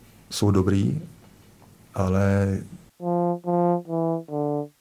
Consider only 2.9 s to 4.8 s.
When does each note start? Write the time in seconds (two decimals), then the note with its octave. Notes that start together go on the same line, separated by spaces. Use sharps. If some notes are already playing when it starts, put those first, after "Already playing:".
3.02 F3
3.45 F3
3.88 E3
4.31 D3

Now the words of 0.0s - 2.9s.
jsou dobrý, ale